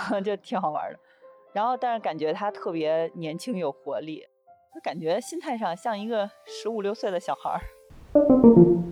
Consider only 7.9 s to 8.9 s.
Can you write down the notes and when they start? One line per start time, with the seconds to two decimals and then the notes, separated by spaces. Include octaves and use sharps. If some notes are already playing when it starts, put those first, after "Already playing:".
8.15 D4
8.29 C4
8.44 A#3
8.56 F3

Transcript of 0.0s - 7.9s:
就挺好玩的。然后但是感觉他特别年轻有活力，就感觉心态上像一个十五六岁的小孩儿。